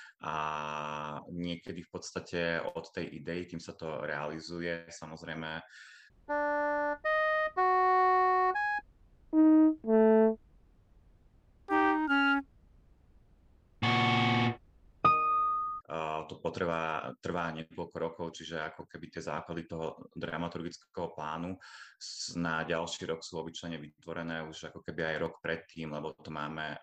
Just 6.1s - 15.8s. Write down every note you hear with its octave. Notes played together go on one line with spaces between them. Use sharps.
D4
D#5
F#4
G#5
D#4
A3
D#4 G4
C#4 F6
A#2 F#4
D#6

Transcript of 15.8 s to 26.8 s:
to potrvá, trvá niekoľko rokov, čiže ako keby tie základy toho dramaturgického plánu na ďalší rok sú obyčajne vytvorené už ako keby aj rok predtým, lebo to máme,